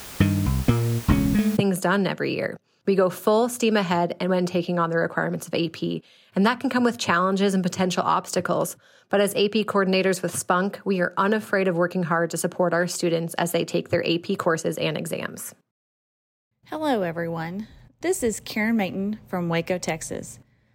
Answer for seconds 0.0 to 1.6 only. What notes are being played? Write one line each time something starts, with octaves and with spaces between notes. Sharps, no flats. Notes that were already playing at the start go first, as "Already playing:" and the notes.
G2 D#3
C2
A#2 A#3
E1 C#2 C4 C#4
G#3 A3